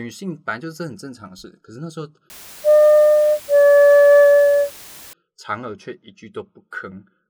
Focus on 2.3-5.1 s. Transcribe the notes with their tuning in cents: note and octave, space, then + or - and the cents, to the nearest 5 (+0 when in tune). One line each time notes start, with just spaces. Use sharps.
D5 +45
D5 -40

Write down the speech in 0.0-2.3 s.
女性本来就是很正常的事，可是那时候